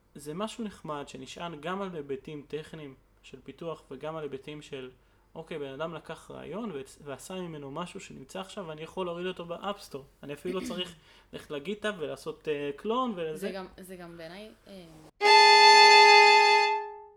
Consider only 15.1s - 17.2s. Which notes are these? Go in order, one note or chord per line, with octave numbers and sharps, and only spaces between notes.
G#4 A5